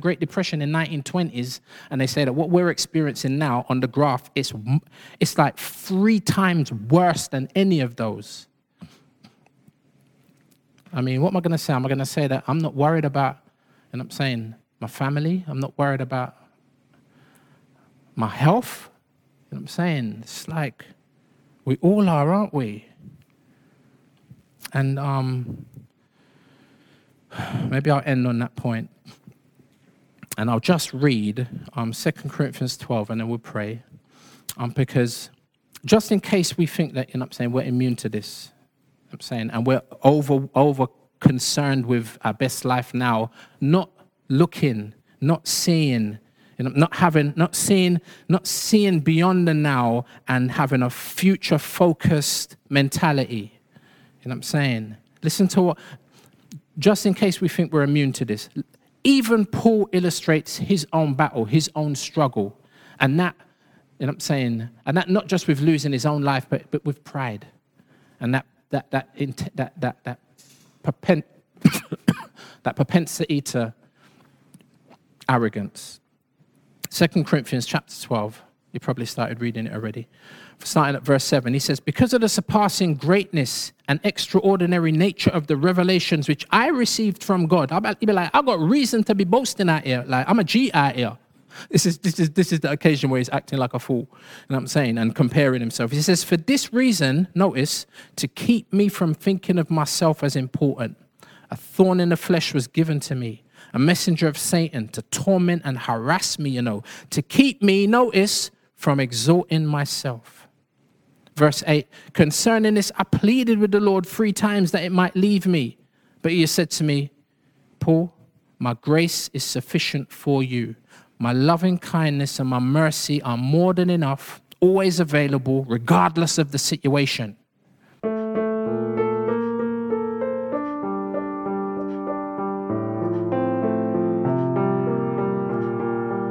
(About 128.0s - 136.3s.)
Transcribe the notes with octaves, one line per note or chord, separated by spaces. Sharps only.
A3
A3
A#2
A4
A#3
A#3
A4
C5
D4
G3
D4
G3
D4
D4
G3
A2
F3
C4
A3
F3
C3
G3
A#3
G3
A#2
A#2
G3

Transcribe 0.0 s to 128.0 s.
Great Depression in 1920s, and they say that what we're experiencing now on the graph is it's like three times worse than any of those. I mean, what am I going to say? Am I going to say that I'm not worried about, and I'm saying my family? I'm not worried about my health? You know what I'm saying? It's like we all are, aren't we? And um, maybe I'll end on that point. And I'll just read um, 2 Corinthians 12 and then we'll pray. Um, because just in case we think that, you know I'm saying, we're immune to this, I'm saying, and we're over, over concerned with our best life now, not looking, not seeing, you know, not having, not seeing, not seeing beyond the now and having a future focused mentality. You know what I'm saying? Listen to what, just in case we think we're immune to this, even Paul illustrates his own battle, his own struggle. And that, you know what I'm saying? And that not just with losing his own life, but, but with pride. And that, that, that, that, that, that, propen- that propensity to arrogance. Second Corinthians chapter 12. You probably started reading it already starting at verse 7, he says, Because of the surpassing greatness and extraordinary nature of the revelations which I received from God, I'll be like, I got reason to be boasting out here. Like, I'm a G out here. This is, this, is, this is the occasion where he's acting like a fool, you know I'm saying, and comparing himself. He says, For this reason, notice, to keep me from thinking of myself as important, a thorn in the flesh was given to me, a messenger of Satan to torment and harass me, you know, to keep me, notice, from exalting myself. Verse 8 Concerning this, I pleaded with the Lord three times that it might leave me. But he said to me, Paul, my grace is sufficient for you. My loving kindness and my mercy are more than enough, always available, regardless of the situation.